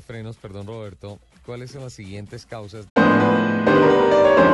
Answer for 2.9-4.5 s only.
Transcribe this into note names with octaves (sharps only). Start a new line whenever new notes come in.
A2 F3 G#3 B3 D4 C5
B4
D#3 G3 B3 D4 C5
B4
A#4
B4
D5
C#5
D3 F3 G#3 C#4 C5